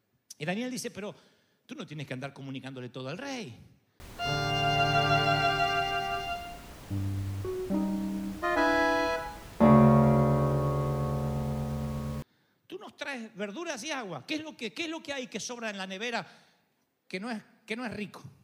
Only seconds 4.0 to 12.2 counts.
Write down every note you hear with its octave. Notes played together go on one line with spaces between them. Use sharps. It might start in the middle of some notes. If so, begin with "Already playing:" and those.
A1 D3 G4 F5
G2
F#4
G3 C#4 D#4
F4 D#5
D4 E4 B4 E5 G#5
D2 C#3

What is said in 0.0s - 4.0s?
Y Daniel dice, pero tú no tienes que andar comunicándole todo al rey.